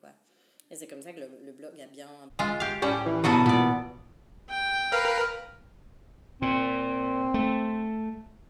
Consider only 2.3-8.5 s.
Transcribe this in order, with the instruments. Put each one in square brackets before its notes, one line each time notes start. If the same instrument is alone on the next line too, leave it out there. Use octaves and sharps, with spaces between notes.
[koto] G#3 F4
G4 F5
[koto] A2 G3 C#4 [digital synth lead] G4
[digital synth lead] E3
[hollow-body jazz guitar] B2 E3 [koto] F#3 F#4 A4 [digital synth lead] D#6
[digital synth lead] A#2 [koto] B3 D5
[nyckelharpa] G5
[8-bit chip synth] A#4 B4 [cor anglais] F5
[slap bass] A#2 [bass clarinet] C4
[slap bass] A3